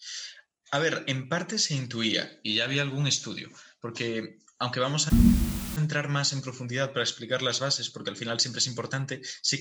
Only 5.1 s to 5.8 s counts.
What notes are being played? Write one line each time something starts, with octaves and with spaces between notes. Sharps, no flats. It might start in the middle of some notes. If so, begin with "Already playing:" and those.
A#3
G3
E4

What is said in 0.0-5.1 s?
A ver, en parte se intuía y ya había algún estudio, porque aunque vamos a